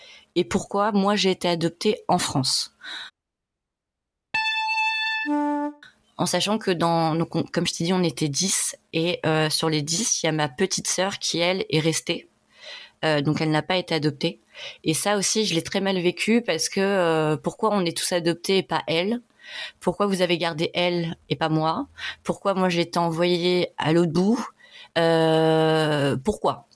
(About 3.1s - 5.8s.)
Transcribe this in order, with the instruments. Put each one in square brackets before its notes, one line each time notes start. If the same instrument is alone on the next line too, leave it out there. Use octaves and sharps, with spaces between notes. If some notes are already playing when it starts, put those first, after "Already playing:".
[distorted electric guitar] A5
[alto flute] D4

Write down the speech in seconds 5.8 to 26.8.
En sachant que dans, comme je t'ai dit, on était 10 et euh, sur les 10, il y a ma petite sœur qui, elle, est restée. Euh, donc elle n'a pas été adoptée. Et ça aussi, je l'ai très mal vécu parce que euh, pourquoi on est tous adoptés et pas elle? Pourquoi vous avez gardé elle et pas moi? Pourquoi moi j'ai été envoyée à l'autre bout? Pourquoi?